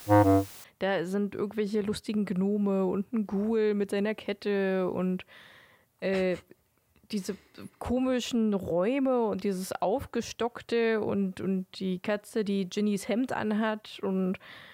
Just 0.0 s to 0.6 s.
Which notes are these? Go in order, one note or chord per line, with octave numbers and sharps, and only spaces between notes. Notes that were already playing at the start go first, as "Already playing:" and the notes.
G#2
G2